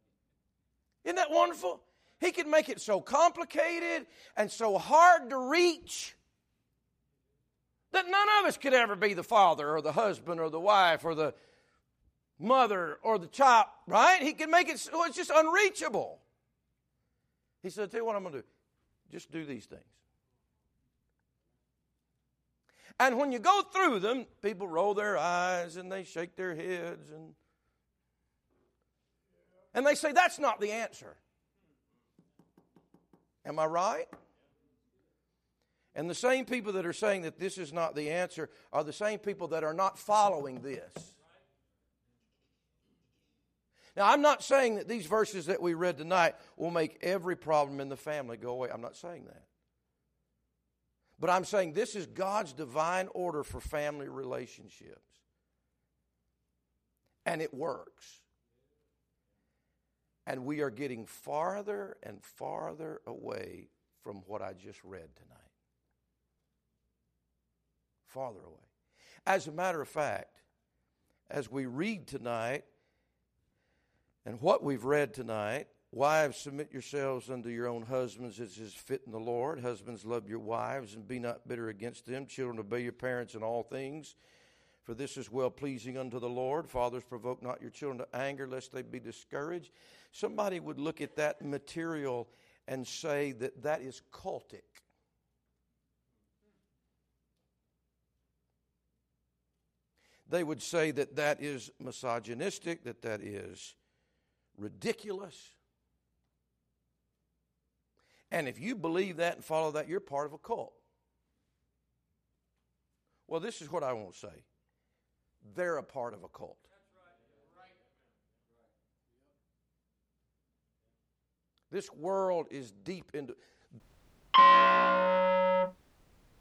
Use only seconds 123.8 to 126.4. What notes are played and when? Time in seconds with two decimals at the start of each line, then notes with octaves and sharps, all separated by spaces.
124.35 F#3 C6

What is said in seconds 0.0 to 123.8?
Isn't that wonderful? He can make it so complicated and so hard to reach that none of us could ever be the father or the husband or the wife or the mother or the child, right? He can make it so it's just unreachable. He said, Tell you what I'm going to do. Just do these things. And when you go through them, people roll their eyes and they shake their heads and and they say that's not the answer. Am I right? And the same people that are saying that this is not the answer are the same people that are not following this. Now, I'm not saying that these verses that we read tonight will make every problem in the family go away. I'm not saying that. But I'm saying this is God's divine order for family relationships. And it works. And we are getting farther and farther away from what I just read tonight. Farther away. As a matter of fact, as we read tonight, and what we've read tonight Wives, submit yourselves unto your own husbands as is fit in the Lord. Husbands, love your wives and be not bitter against them. Children, obey your parents in all things, for this is well pleasing unto the Lord. Fathers, provoke not your children to anger, lest they be discouraged. Somebody would look at that material and say that that is cultic. They would say that that is misogynistic, that that is ridiculous. And if you believe that and follow that, you're part of a cult. Well, this is what I won't say. They're a part of a cult. This world is deep into